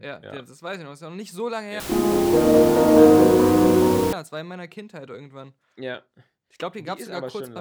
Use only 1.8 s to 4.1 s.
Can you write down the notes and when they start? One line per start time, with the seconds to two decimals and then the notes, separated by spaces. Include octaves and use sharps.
1.89 F3 G#3
2.11 F2
2.32 D#3 A#3 D#4
2.54 F2
2.75 D#3 A#3 D#4
2.96 G#2
3.18 F#3 B3
3.39 G#2
3.61 F#3 B3
3.82 F#2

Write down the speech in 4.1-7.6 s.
Ja. Das war in meiner Kindheit irgendwann. ja. Ich glaube, den Die gab es sogar kurz bei.